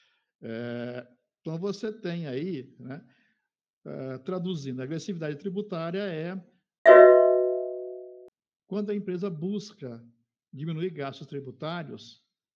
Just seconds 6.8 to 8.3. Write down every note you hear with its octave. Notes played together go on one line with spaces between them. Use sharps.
F#4 B4 C#5 D#5 E5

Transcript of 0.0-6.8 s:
É, então, você tem aí, né, é, traduzindo, a agressividade tributária é